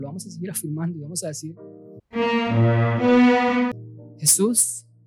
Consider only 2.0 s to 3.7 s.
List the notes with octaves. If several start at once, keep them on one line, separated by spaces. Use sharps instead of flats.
A#3
A#2
B3